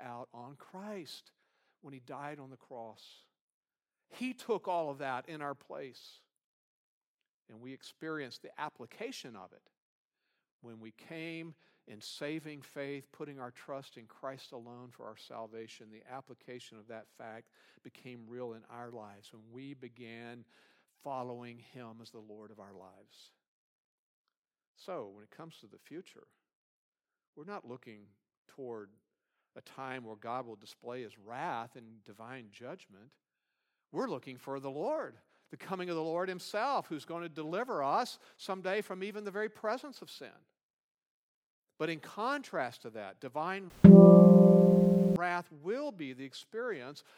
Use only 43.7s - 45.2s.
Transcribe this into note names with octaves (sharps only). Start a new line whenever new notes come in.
F3 G3